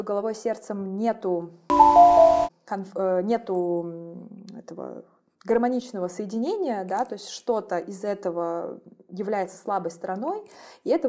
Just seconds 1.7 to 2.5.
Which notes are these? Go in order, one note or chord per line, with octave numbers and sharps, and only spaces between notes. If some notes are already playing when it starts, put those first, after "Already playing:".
Already playing: D4 F4 D5 B5 C6
A5
F5
E5